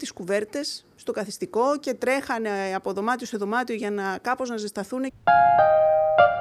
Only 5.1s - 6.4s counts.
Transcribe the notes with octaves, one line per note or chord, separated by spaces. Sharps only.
F5 G#5
D#5 G5
D5 F5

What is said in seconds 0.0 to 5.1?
τις κουβέρτες στο καθιστικό και τρέχανε από δωμάτιο σε δωμάτιο για να κάπως να ζεσταθούν